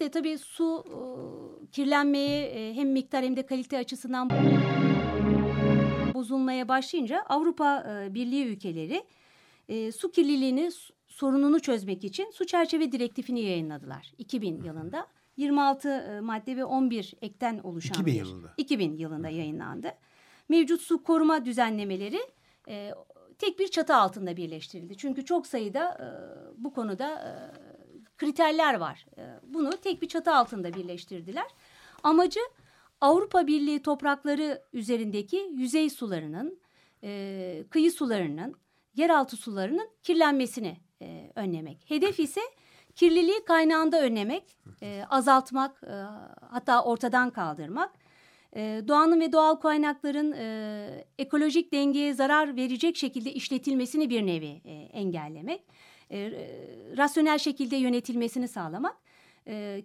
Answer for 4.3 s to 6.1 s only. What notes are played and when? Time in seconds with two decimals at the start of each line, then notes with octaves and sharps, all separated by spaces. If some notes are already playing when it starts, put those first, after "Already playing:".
Already playing: C3 D#3 G3 C#4 F5
4.38 C#5
4.91 D#2 C#3 G#3
5.44 C#5